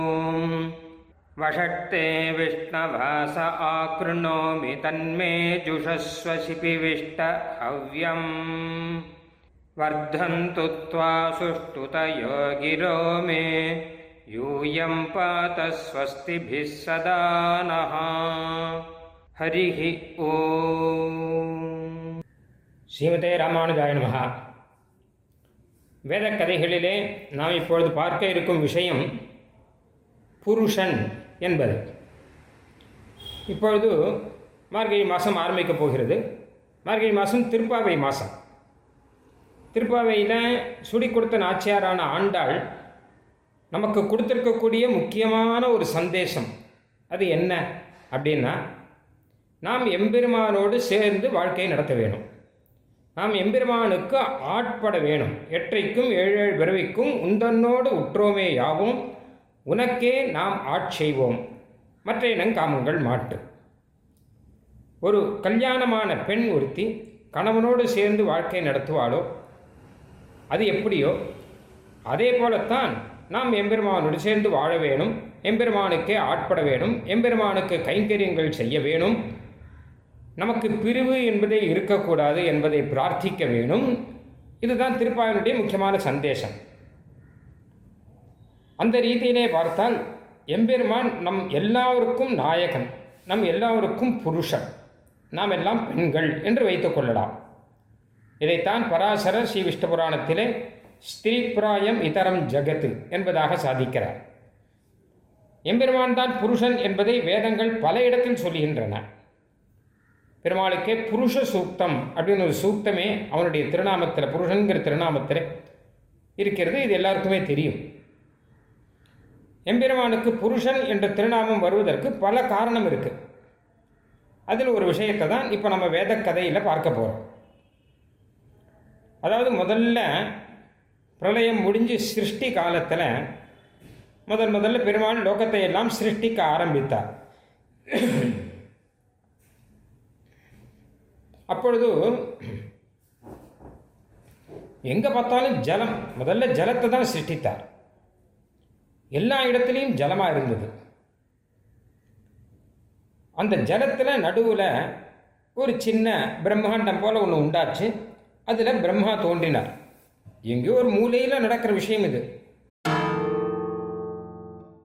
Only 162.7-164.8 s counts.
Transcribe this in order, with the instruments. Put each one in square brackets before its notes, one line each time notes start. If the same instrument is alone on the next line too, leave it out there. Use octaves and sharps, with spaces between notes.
[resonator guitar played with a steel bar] F2 A2 D#3 A4 A#4